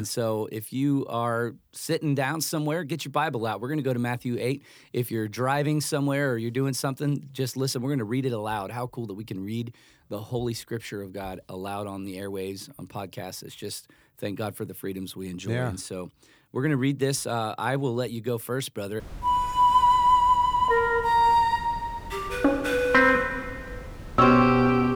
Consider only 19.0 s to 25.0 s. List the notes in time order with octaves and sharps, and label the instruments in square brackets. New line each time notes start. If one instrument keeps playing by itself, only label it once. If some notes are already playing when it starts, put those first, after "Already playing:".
[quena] B5
A#4
A#5
[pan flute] G4
B4
[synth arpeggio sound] C#4
[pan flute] B4
[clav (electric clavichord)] C4 [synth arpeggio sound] B5
[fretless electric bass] B2 [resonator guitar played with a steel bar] C#4 C5 [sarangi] G4 [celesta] E6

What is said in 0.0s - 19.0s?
And so if you are sitting down somewhere, get your Bible out. We're going to go to Matthew 8. If you're driving somewhere or you're doing something, just listen. We're going to read it aloud. How cool that we can read the Holy Scripture of God aloud on the airways, on podcasts. It's just thank God for the freedoms we enjoy. Yeah. And so we're going to read this. Uh, I will let you go first, brother.